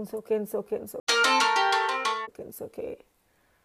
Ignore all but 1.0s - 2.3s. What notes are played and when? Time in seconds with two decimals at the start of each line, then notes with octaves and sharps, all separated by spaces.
1.08 A#3 A#4
1.24 C4 A4
1.40 A3 A#4
1.56 G4
1.72 A3
1.89 C4
2.05 A3